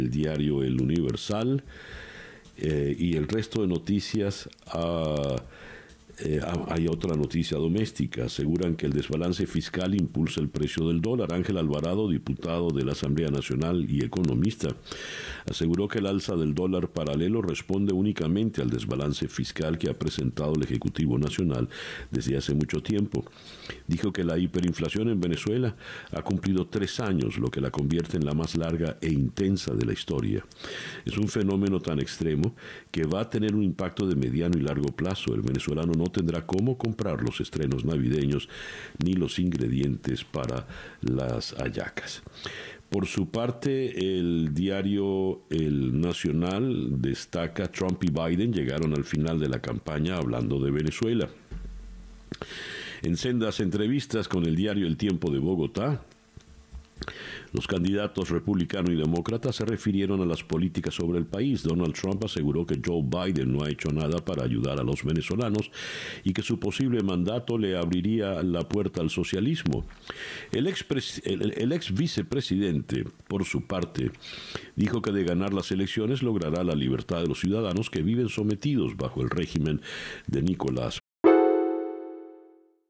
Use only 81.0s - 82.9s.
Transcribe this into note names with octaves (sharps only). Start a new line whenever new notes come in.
E4 F#4 G#4 A4 C5 F#5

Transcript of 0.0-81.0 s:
el diario El Universal y el resto de noticias... a eh, hay otra noticia doméstica. Aseguran que el desbalance fiscal impulsa el precio del dólar. Ángel Alvarado, diputado de la Asamblea Nacional y economista, aseguró que el alza del dólar paralelo responde únicamente al desbalance fiscal que ha presentado el Ejecutivo Nacional desde hace mucho tiempo. Dijo que la hiperinflación en Venezuela ha cumplido tres años, lo que la convierte en la más larga e intensa de la historia. Es un fenómeno tan extremo que va a tener un impacto de mediano y largo plazo. El venezolano no tendrá cómo comprar los estrenos navideños ni los ingredientes para las hallacas. Por su parte, el diario El Nacional destaca Trump y Biden llegaron al final de la campaña hablando de Venezuela. En sendas entrevistas con el diario El Tiempo de Bogotá, los candidatos republicano y demócrata se refirieron a las políticas sobre el país. Donald Trump aseguró que Joe Biden no ha hecho nada para ayudar a los venezolanos y que su posible mandato le abriría la puerta al socialismo. El ex, vicepresidente, por su parte, dijo que de ganar las elecciones logrará la libertad de los ciudadanos que viven sometidos bajo el régimen de Nicolás